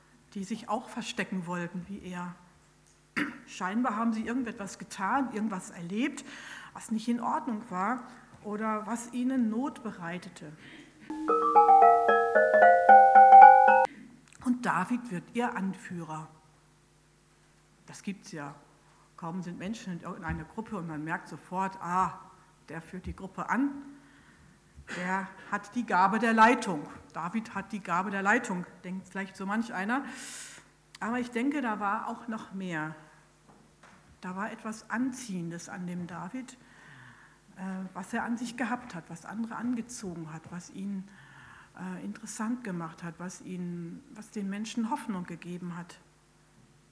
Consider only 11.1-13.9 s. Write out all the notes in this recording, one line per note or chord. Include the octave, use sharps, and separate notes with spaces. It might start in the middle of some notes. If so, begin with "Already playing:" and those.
Already playing: D#4
A#4 D#6
D6
A#4 G#5
G5
A#4 F5
A#4 D5
C5 D#5
D#5
C5 F5
C5 G5
C5 G5
G5
C5 G#5
C5 A#5